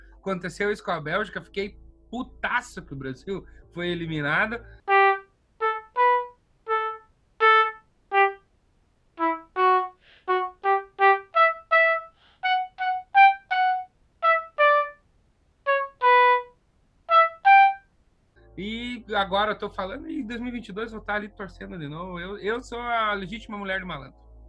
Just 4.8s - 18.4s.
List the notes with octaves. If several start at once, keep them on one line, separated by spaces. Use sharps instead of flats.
G4
A4
B4
A4
A4
G4
E4
F#4
F#4
G4
G4
E5
E5
F#5
F#5
G5
F#5
E5
D5
C#5
B4
E5
G5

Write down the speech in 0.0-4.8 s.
Aconteceu isso com a Bélgica, fiquei putaço que o Brasil foi eliminado.